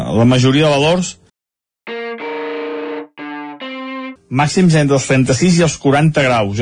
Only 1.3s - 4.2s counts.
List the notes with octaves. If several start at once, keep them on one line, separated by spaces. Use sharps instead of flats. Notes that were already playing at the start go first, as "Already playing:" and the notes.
A#3
D3 A#4
D3
C4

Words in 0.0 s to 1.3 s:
La majoria de valors